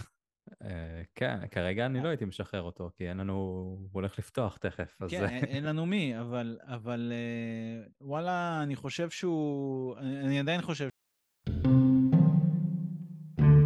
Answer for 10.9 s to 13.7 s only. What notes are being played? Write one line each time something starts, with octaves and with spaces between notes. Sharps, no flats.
E1 A1
C3
D#3 F3 F#3
F#1 D2 A2 D3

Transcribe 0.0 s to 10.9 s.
אה, כן, כרגע אני לא הייתי משחרר אותו, כי אין לנו, הוא הולך לפתוח תכף, אז כן, אין, לנו מי, אבל, אבל אה, וואלה, אני חושב שהוא, אני, עדיין חושב